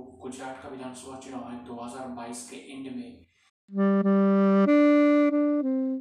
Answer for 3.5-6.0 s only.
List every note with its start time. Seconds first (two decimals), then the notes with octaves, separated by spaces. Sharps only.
3.71 G3
4.03 G3
4.67 D4
5.31 D4
5.62 C4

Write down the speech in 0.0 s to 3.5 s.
गुजरात का विधानसभा चुनाव है 2022 के एंड में